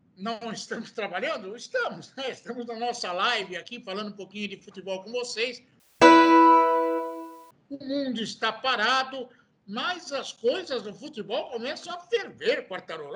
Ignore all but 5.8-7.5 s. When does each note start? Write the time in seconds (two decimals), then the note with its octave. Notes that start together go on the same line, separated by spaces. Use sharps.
6.02 E4 B4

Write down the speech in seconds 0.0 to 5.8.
Não estamos trabalhando? Estamos, né? Estamos na nossa live aqui, falando um pouquinho de futebol com vocês.